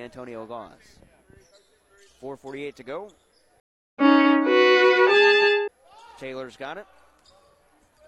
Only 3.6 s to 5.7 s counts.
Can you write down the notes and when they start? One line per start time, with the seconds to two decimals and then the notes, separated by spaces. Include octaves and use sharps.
4.00 C#4 D#4
4.44 F#4 B4
5.09 G#4 A5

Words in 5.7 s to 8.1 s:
Taylor's got it.